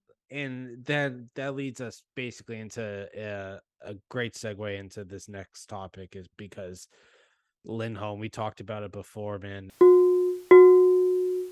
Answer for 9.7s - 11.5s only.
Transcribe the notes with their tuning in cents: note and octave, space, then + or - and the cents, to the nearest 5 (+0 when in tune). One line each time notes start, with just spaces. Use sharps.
F#4 -40
F#4 -20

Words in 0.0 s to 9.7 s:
and then that leads us basically into a, a great segue into this next topic is because Lindholm, we talked about it before, man.